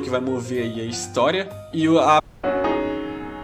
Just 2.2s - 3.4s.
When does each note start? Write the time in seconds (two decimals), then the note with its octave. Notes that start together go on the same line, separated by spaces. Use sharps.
2.44 F#2 F#3 C#4 F#4
2.64 D#4 G#4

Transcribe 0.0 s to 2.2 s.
que vai mover aí a história. E a